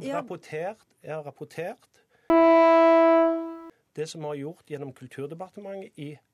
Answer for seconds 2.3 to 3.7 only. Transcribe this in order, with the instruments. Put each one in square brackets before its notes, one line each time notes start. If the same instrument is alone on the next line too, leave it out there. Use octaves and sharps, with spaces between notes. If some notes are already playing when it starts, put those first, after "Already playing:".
Already playing: [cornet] E4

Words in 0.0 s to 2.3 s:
Og jeg har rapportert, jeg har rapportert